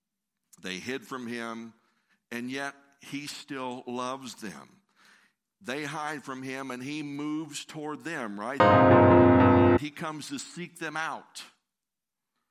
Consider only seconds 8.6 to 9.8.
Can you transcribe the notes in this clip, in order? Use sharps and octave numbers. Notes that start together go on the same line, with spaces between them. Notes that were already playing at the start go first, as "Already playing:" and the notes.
Already playing: G2 A#2 F3 G#3 D#4
G#2 C3
G2 A#2
F2 G#2
G2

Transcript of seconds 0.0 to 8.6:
they hid from him, and yet he still loves them. They hide from him and he moves toward them, right?